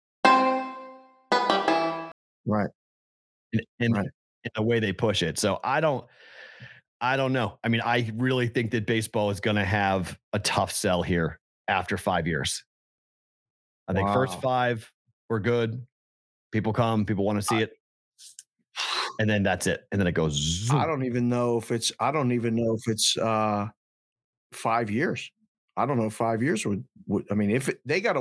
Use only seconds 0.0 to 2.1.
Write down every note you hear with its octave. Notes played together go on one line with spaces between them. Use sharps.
C4 C5
B3 B4
G3 G4
E3 E4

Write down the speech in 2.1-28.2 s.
right. in, in, Right. in the way they push it. So I don't, I don't know. I mean, I really think that baseball is going to have a tough sell here after five years. I think first five were good. People come, people want to see it, and then that's it. And then it goes. zoom. I don't even know if it's I don't even know if it's uh five years. I don't know if five years would, would I mean if it, they got to